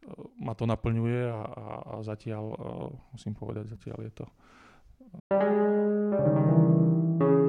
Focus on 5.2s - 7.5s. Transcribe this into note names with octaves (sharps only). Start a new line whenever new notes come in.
G3
G#3
G3
C#3
D#3
D#3
E3
C#3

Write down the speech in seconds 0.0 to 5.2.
ma to naplňuje a, a, a zatiaľ, musím povedať, zatiaľ je to